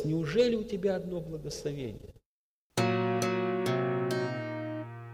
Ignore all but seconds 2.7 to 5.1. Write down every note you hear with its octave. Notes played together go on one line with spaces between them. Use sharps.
A#2 F#3
F#3
C3
D#4